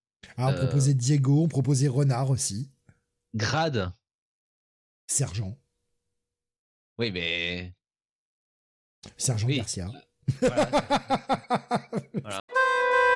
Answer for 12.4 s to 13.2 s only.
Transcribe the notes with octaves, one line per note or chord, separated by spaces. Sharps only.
B4 C5
C5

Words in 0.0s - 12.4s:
on Euh. proposait Diego, on proposait Renard aussi. Grade. Sergent. Oui, mais Sergent Oui. Garcia. voilà. Voilà.